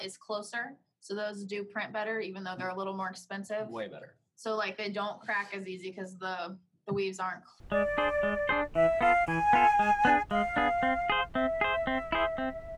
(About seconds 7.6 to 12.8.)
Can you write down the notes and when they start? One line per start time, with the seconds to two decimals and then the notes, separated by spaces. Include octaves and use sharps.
7.71 G#3 D5
7.98 D4 G#4 C5
8.23 G#3
8.49 D4 G#4 C5
8.75 E3 E5
9.01 B3 F4 A4 F5
9.27 E3 G#5
9.53 B3 F4 A4
9.79 G#3
10.05 B3 D4 G#4
10.31 G#3 F5
10.56 B3 D4 G#4
10.83 C4
11.10 G#4 C5
11.35 C4 E5
11.61 G#4 C5
11.87 C4
12.12 E4 G#4 C5
12.38 C4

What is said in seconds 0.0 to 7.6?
is closer. So those do print better, even though they're a little more expensive. Way better. So like they don't crack as easy because the the weaves aren't